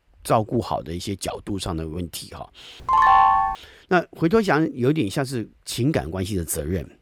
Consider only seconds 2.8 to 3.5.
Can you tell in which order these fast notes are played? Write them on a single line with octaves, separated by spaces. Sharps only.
C6 A5 C#6 A6 G5